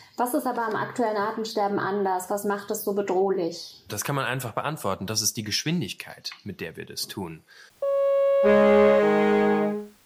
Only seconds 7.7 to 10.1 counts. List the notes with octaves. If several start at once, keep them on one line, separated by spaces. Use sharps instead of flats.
C#5
G#3
D#3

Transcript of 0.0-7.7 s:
Was ist aber am aktuellen Artensterben anders? Was macht es so bedrohlich? Das kann man einfach beantworten. Das ist die Geschwindigkeit, mit der wir das tun.